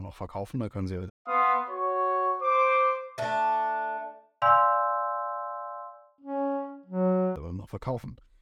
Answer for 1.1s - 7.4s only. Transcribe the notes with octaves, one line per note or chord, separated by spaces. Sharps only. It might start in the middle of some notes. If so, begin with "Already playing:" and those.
B3 F5 C6 D#6
F#4 C#5 C#6
C5 D6
A3 D4
D5 F5 G#5 C6 E6 G6
C#4
F#3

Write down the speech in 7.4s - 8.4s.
aber noch verkaufen.